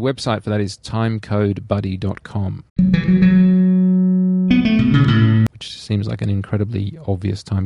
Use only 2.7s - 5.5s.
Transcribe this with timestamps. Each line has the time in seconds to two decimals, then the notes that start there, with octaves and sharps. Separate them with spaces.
2.79 F#3
2.94 E3
3.08 F#3
3.22 F#3
4.51 B3
4.65 A3
4.79 B2
4.93 C#3
5.08 A2